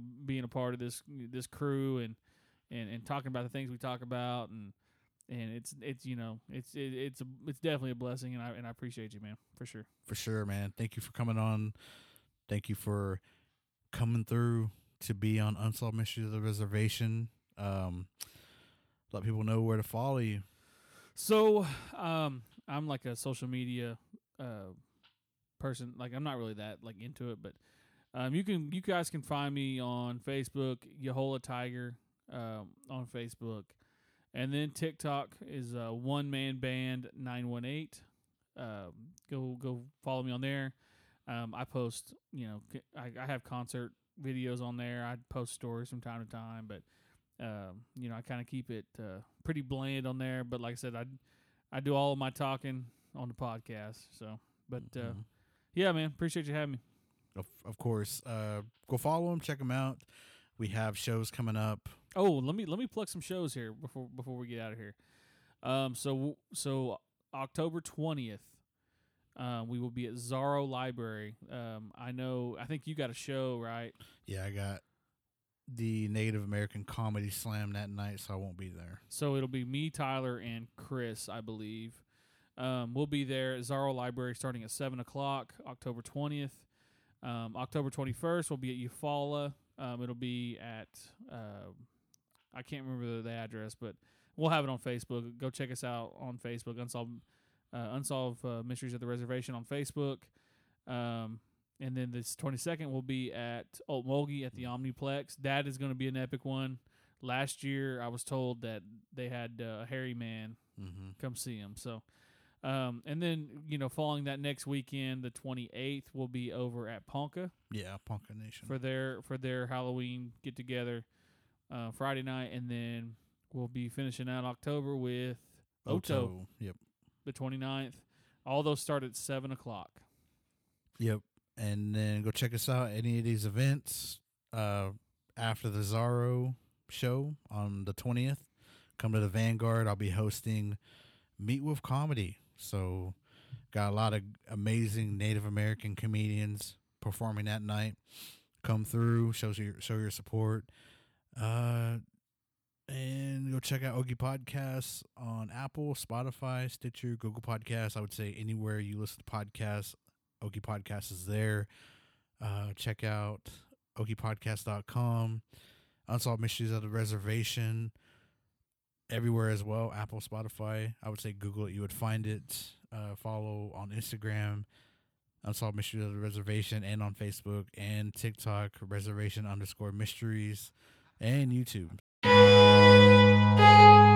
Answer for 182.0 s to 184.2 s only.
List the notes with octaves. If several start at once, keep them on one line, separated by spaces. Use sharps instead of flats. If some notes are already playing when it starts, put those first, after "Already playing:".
G#2 B4
G#4